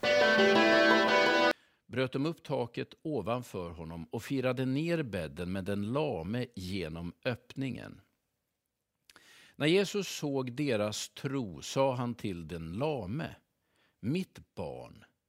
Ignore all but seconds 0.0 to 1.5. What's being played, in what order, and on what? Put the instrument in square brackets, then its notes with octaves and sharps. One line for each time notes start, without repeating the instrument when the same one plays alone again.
[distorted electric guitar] B3 [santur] D5
[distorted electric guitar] A3 [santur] B4
[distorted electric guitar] A3 [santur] G4
[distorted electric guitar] A3 [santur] E4
[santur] D5
B4
[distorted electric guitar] B3 [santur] D5
[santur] B4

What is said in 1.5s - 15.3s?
bröt de upp taket ovanför honom och firade ner bädden med den lame genom öppningen. När Jesus såg deras tro sa han till den lame, mitt barn,